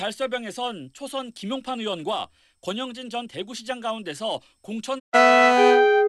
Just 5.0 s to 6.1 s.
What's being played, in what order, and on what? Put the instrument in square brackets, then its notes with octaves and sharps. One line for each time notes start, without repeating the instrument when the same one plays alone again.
[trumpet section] A3 E5 [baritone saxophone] B3
[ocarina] G#4 [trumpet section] G5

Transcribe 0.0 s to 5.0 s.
달서병에선 초선 김용판 의원과 권영진 전 대구시장 가운데서 공천